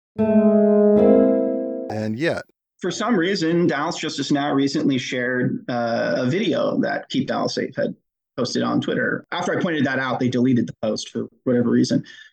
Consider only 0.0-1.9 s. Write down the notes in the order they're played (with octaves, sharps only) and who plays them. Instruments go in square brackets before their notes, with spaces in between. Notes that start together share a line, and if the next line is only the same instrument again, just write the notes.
[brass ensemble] G#3 [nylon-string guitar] A3
[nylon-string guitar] A#3 C4 E4